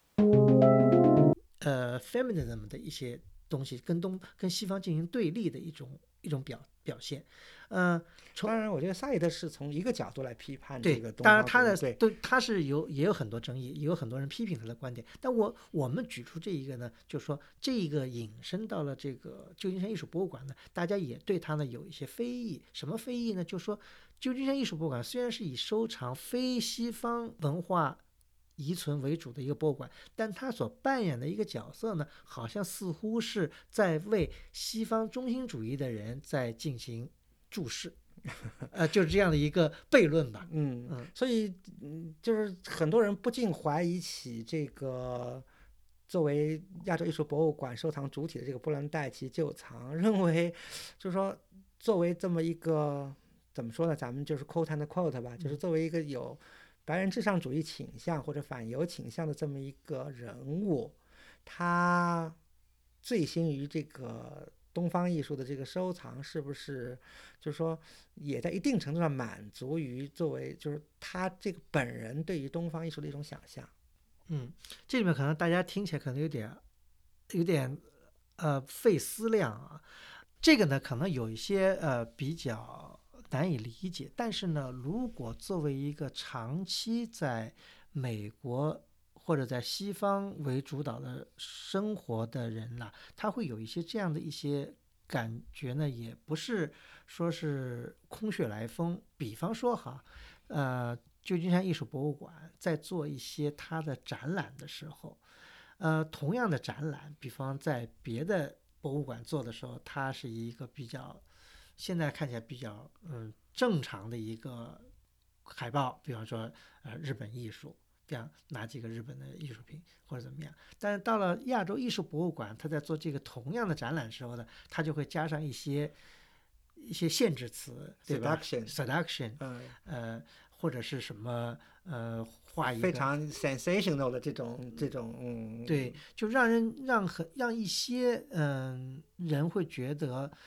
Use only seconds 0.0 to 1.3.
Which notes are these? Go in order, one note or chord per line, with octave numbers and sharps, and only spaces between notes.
G#3
C3
C4
E5
B3
F4
D#4
D3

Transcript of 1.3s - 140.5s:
呃 feminism 的一些东西，跟东跟西方进行对立的一种一种表表现。呃，从当然，我觉得萨义德是从一个角度来批判这个，东当然他的对对他是有也有很多争议，也有很多人批评他的观点。但我我们举出这一个呢，就是说这一个引申到了这个旧金山艺术博物馆呢，大家也对他呢有一些非议。什么非议呢？就是说旧金山艺术博物馆虽然是以收藏非西方文化遗存为主的一个博物馆，但他所扮演的一个角色呢，好像似乎是在为西方中心主义的人在进行注释。呃，就是这样的一个悖论吧。嗯嗯，所以嗯，就是很多人不禁怀疑起这个作为亚洲艺术博物馆收藏主体的这个波兰代奇旧藏，认为就是说作为这么一个 怎么说呢，咱们就是 quote and quote 吧，就是作为一个有 白人至上主义倾向或者反犹倾向的这么一个人物，他醉心于这个。东方艺术的这个收藏是不是，就是说，也在一定程度上满足于作为就是他这个本人对于东方艺术的一种想象？嗯，这里面可能大家听起来可能有点有点呃费思量啊。这个呢，可能有一些呃比较难以理解，但是呢，如果作为一个长期在美国。或者在西方为主导的生活的人呐、他会有一些这样的一些感觉呢，也不是说是空穴来风。比方说哈，呃，旧金山艺术博物馆在做一些它的展览的时候，呃，同样的展览，比方在别的博物馆做的时候，它是一个比较现在看起来比较嗯正常的一个海报，比方说呃日本艺术。这样拿几个日本的艺术品或者怎么样，但是到了亚洲艺术博物馆，他在做这个同样的展览时候呢，他就会加上一些 一些限制词，对吧 Seduction？seduction，嗯，呃，或者是什么呃，画一个非常 sensational 的这种这种，嗯，对，就让人让很让一些嗯、人会觉得